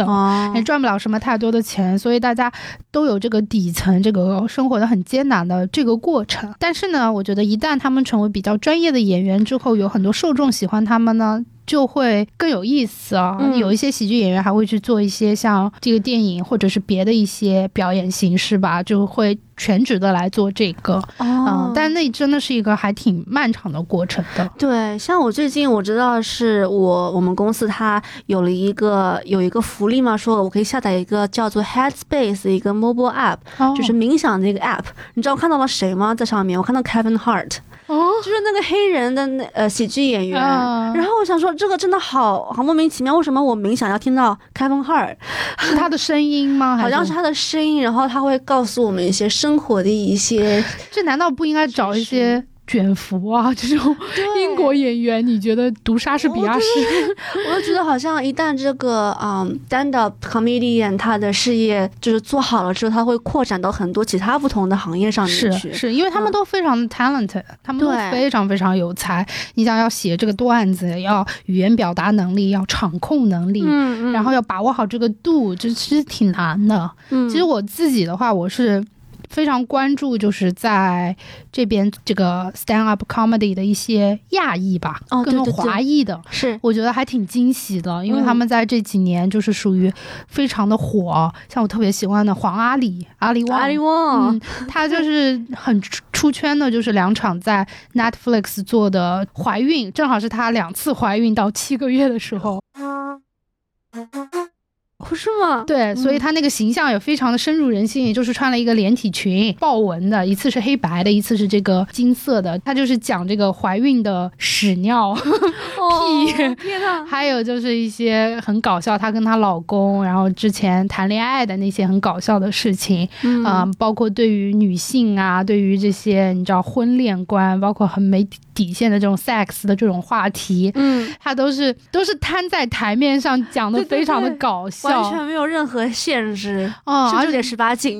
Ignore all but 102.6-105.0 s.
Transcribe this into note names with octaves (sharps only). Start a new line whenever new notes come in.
C#4
A#3
C#4
F4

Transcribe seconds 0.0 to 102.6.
哦也赚不了什么太多的钱，所以大家都有这个底层，这个生活的很艰难的这个过程。但是呢，我觉得一旦他们成为比较专业的演员之后，有很多受众喜欢他们呢。就会更有意思啊！嗯有一些喜剧演员还会去做一些像这个电影或者是别的一些表演形式吧，就会全职的来做这个。嗯哦，，但那真的是一个还挺漫长的过程的。对，像我最近我知道是我我们公司它有了一个有一个福利嘛，说我可以下载一个叫做 Headspace 的一个 mobile app，、哦就是冥想的一个 app。你知道我看到了谁吗？在上面我看到 Kevin Hart，哦，就是那个黑人的那呃喜剧演员。啊然后我想说，这个真的好好莫名其妙，为什么我冥想要听到 Kevin Hart？是他的声音吗？好像是他的声音，然后他会告诉我们一些生活的一些 这难道不应该找一些卷福啊 这种英国演员，你觉得读莎士比亚诗？我就觉得好像一旦这个嗯 stand up comedian 他的事业就是做好了之后，他会扩展到很多其他不同的行业上面去。是，因为他们都非常的 talented，、他们都非常非常有才。你想要写这个段子，要语言表达能力，要场控能力。嗯嗯，然后要把握好这个度，这其实挺难的。嗯其实我自己的话，我是非常关注，就是在 这边这个 stand up comedy 的一些亚裔吧，跟哦对对对华裔的。是我觉得还挺惊喜的，因为他们在这几年就是属于 非常的火，像我特别喜欢的黄阿里、阿里旺，阿里旺嗯，他就是很出出圈的，就是两场在 Netflix 做的怀孕，正好是他两次怀孕到七个月的时候。